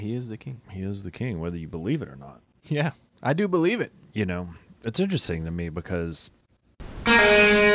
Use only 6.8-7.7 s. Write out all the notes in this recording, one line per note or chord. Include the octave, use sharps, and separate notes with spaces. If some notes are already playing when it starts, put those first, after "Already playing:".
A#3
G#3